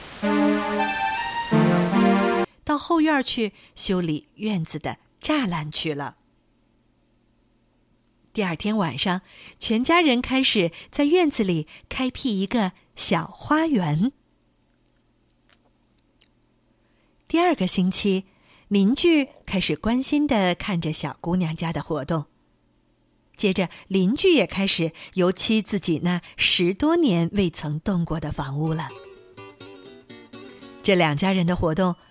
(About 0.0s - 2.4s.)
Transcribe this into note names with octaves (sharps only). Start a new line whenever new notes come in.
G#3 D4
G5 A5 E7
A#5
D#3 F3 A3
G3 A#3 F4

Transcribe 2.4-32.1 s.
到后院去修理院子的栅栏去了。第二天晚上，全家人开始在院子里开辟一个小花园。第二个星期，邻居开始关心的看着小姑娘家的活动。接着，邻居也开始油漆自己那十多年未曾动过的房屋了。这两家人的活动